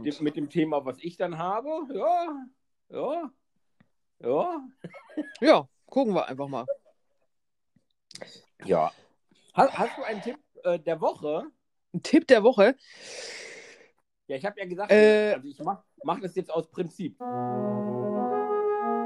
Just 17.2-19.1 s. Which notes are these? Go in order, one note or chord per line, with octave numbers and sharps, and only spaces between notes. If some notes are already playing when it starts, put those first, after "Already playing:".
Already playing: B3
B2
G#3
B2
B2
G#3
B3
G#4
G#4
G#4
A#3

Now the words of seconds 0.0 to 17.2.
Mit dem, mit dem Thema, was ich dann habe, ja, ja, ja, Ja, gucken wir einfach mal. ja. Hast, hast du einen Tipp äh, der Woche? Ein Tipp der Woche. Ja, ich habe ja gesagt, Äh. also ich mache mach das jetzt aus Prinzip.